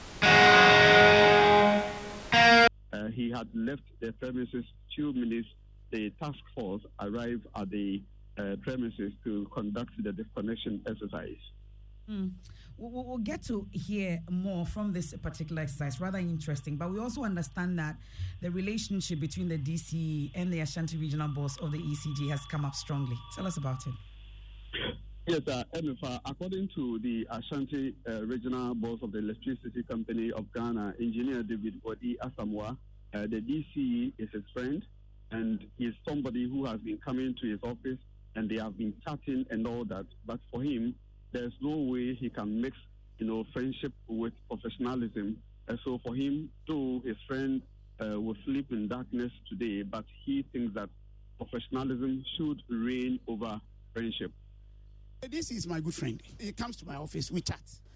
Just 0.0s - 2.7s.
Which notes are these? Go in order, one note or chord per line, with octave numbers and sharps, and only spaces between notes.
G#3 F#4
A#3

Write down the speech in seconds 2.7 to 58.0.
uh, he had left the premises two minutes. The task force arrived at the uh, premises to conduct the disconnection exercise. Mm. We'll, get to hear more from this particular exercise, rather interesting. But we also understand that the relationship between the DC and the Ashanti Regional Boss of the ECG has come up strongly. Tell us about it. Yes, uh, MFA, according to the Ashanti uh, Regional Boss of the Electricity Company of Ghana, Engineer David Boedi Asamoah, uh, the DCE is his friend and he's somebody who has been coming to his office and they have been chatting and all that. But for him, there's no way he can mix, you know, friendship with professionalism. And so for him, though his friend uh, will sleep in darkness today, but he thinks that professionalism should reign over friendship. This is my good friend. He comes to my office, we chat.